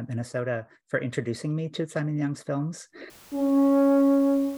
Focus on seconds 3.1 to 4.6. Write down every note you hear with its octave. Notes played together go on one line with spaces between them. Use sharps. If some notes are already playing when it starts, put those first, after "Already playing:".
C#4